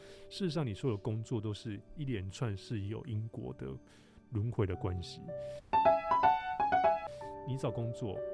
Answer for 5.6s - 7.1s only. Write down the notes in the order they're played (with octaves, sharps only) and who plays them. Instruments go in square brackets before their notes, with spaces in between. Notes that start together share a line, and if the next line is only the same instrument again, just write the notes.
[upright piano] A5
E5 G#5
B5
F#5 A5
G#5
F#5
E5 G#5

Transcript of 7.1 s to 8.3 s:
你找工作，